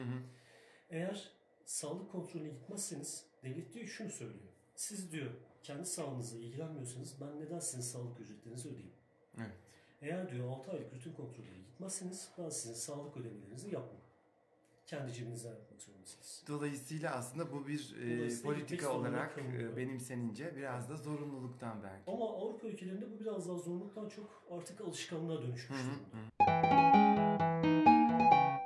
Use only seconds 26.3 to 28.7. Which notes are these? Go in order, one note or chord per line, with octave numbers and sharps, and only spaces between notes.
G#5
E3 G5
G5
C#4
G#5
G#3 G5
E3
E3
D#4
A#3 G#5
E3
G#5
C#3 G5